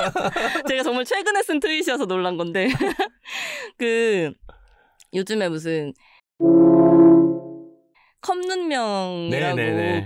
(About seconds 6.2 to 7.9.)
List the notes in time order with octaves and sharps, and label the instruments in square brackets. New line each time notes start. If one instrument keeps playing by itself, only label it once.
[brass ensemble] C#3 F3 E4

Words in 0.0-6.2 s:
제가 정말 최근에 쓴 트윗이어서 놀란 건데 그 요즘에 무슨